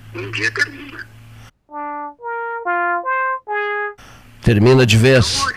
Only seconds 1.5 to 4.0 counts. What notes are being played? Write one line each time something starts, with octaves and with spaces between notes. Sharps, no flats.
D4
A#4
F4
C5
G#4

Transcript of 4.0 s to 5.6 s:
Termina de vez?